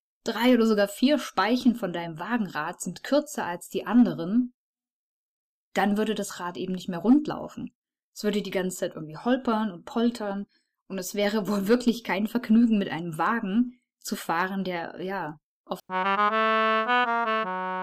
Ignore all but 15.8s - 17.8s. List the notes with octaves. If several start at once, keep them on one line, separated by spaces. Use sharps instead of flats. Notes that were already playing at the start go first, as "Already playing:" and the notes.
F#3
G3
G#3
A3
B3
A#3
A3
F#3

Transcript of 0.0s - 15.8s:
drei oder sogar vier Speichen von deinem Wagenrad sind kürzer als die anderen, dann würde das Rad eben nicht mehr rund laufen. Es würde die ganze Zeit irgendwie holpern und poltern und es wäre wohl wirklich kein Vergnügen mit einem Wagen zu fahren, der, ja, auf